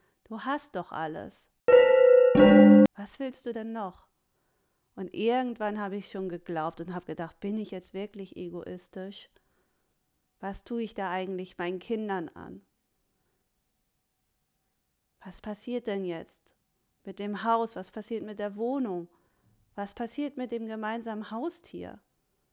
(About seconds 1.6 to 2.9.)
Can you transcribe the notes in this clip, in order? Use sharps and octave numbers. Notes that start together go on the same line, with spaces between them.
B4 C5
G#3 D4 C5